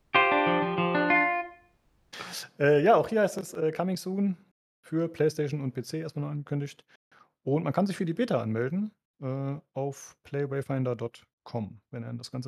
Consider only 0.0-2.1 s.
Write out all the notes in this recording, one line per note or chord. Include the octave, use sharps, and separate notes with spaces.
F4 G4 C5
D4
F3
F3
F3
D4
F4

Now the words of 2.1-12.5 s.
Äh, ja, auch hier heißt es äh, Coming Soon für PlayStation und PC erstmal noch angekündigt. Und man kann sich für die Beta anmelden äh, auf playwayfinder.com, wenn einen das Ganze